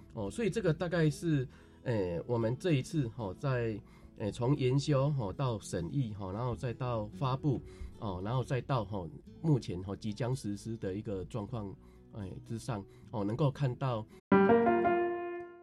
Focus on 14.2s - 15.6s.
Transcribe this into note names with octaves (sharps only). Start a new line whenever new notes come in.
G3
A#3
F4
F4